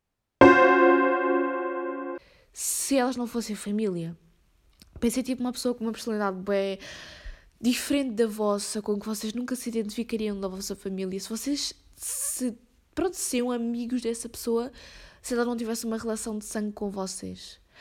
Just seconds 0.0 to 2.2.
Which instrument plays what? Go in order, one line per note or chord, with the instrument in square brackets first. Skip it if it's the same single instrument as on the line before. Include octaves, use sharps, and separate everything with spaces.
[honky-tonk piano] C#4 F4 F#4 C5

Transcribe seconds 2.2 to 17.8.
se elas não fossem família? Pensei tipo uma pessoa com uma personalidade bem diferente da vossa, com que vocês nunca se identificariam da vossa família. Se vocês se pronto, seriam amigos dessa pessoa se ela não tivesse uma relação de sangue com vocês.